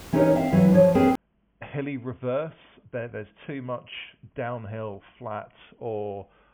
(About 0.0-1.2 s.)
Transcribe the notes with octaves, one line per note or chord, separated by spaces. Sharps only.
E3 C#4 D#4 A4 A#4 C#5
C4 E5 F5
E3 F#3
F3 C#5
C4 G#4 A#4 B4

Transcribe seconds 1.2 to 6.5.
Hilly reverse, there, there's too much downhill, flat or